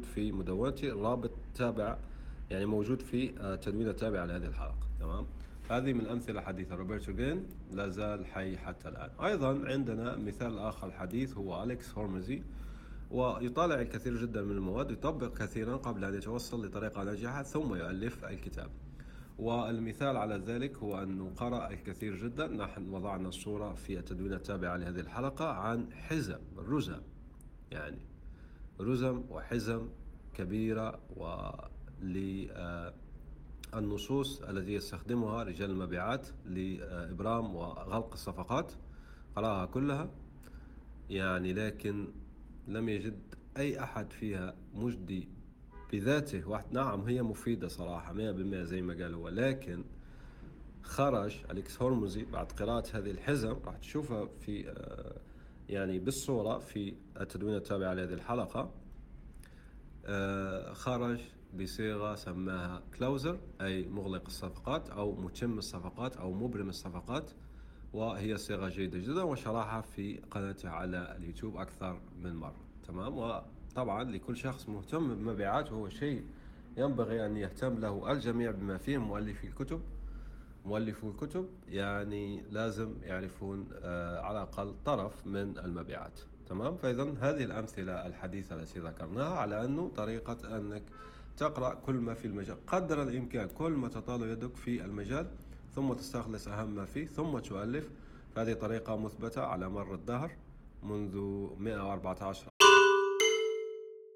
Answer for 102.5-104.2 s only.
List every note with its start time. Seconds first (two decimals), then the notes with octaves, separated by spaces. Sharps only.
102.60 G4 G#4 B5 C6 D6 F#6
103.20 A4 C7